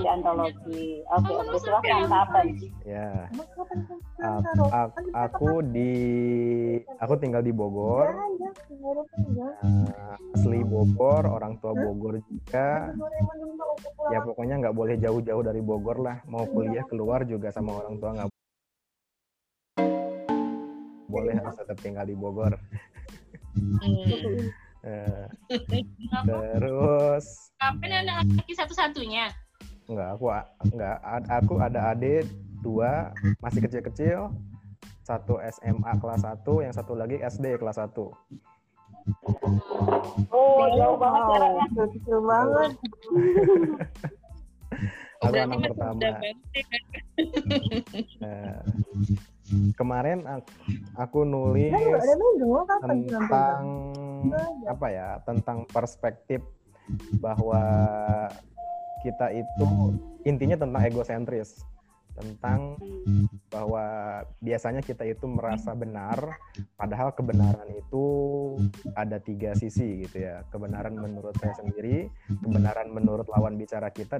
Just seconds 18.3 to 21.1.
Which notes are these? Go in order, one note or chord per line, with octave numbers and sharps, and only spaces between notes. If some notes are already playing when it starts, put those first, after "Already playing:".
F#3 C#4 D#4 A#4 C#5 F5
A#3 D4 A4 A5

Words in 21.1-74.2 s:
boleh harus tetap tinggal di Bogor. Eh, terus Kapan anak laki satu-satunya? nggak aku nggak ad- aku ada adik dua masih kecil-kecil satu SMA kelas 1 yang satu lagi SD kelas 1 oh jauh banget jaraknya kecil banget. Aku anak pertama. ya. Eh, kemarin aku, aku nulis Kan ada kapan tentang apa ya tentang perspektif bahwa kita itu intinya tentang egosentris tentang bahwa biasanya kita itu merasa benar padahal kebenaran itu ada tiga sisi gitu ya. Kebenaran menurut saya sendiri kebenaran menurut lawan bicara kita